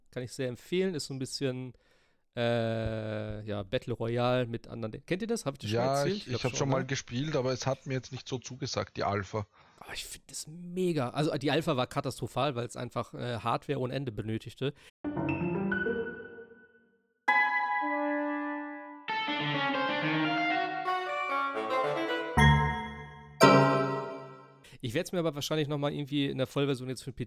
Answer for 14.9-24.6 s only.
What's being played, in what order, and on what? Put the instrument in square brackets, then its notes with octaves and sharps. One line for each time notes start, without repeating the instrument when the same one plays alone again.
[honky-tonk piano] D4
F#1
E7
F3
G3
F#6
A#3
[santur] G#5 B5
[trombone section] D4
[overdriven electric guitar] A4
D4
D3
C#4
C5
D4
D#3
F5
F5
F#4
[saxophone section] F#4
D5
C#4
A2
C4
D3
E4
B4
[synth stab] D2 A#5 C6 G#6
C#3 G3 A#4 C5 E5 D7